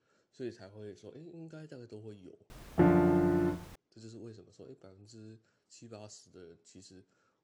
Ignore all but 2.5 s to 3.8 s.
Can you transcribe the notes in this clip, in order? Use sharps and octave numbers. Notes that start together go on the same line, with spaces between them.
F#2 D3 F3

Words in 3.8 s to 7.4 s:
这就是为什么说，哎，百分之七八十的人其实，